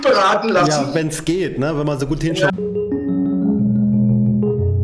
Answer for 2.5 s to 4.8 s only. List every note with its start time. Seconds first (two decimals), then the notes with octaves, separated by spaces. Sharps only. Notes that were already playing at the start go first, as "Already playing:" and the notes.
Already playing: F#3
2.58 G#4
2.75 G#4
2.92 C#4
3.09 F#3
3.26 F#3
3.42 G#3
3.59 B2
3.76 G#3
3.93 B2
4.09 B2
4.26 B2
4.43 G#4
4.59 F#2